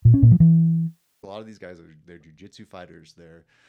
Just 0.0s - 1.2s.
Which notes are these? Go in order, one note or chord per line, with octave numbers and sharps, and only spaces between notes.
A#2
C#4
A#2
F3
E3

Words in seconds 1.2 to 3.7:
A lot of these guys are they're jujitsu fighters, they're